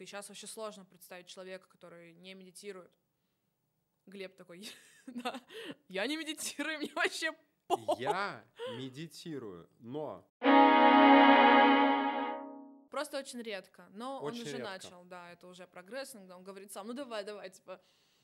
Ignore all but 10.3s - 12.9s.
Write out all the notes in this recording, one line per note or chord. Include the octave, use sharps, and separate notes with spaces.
B3 C#4 D#4 G#4